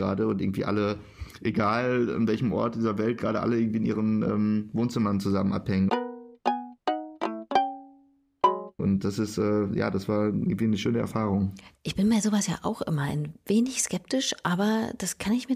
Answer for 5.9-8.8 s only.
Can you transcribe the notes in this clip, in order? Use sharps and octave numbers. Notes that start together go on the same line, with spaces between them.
B3 A#4 B4
B3 G#5
D#4 F#5
A3 A#3 E4
C#4 G5
F#3 G#3 B5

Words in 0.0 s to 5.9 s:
gerade und irgendwie alle, egal in welchem Ort dieser Welt, gerade alle irgendwie in ihren ähm, Wohnzimmern zusammen abhängen.